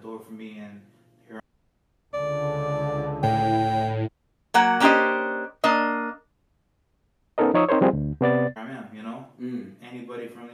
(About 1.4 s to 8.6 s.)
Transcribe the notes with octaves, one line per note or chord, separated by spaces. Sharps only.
C#2 D3 D5
A2 G5
F#3 A#3 F#5
A#3 C#4 D4 G4 C5 D#5
A#3 D4 D#5
B3 C#4 D#4 A4 A#4 D#5
F3 D#4 C#5 C#6 D#6 E6
C4 D#4 A#4 C5 C#5
F3 G3 C4 E4 G#4
D2
C3 B3 D5 A6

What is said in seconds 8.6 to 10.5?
I am. You know, Mm. anybody from